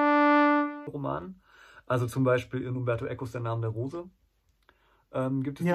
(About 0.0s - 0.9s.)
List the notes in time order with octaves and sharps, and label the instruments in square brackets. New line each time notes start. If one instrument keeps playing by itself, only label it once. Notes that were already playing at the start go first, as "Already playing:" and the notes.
Already playing: [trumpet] D4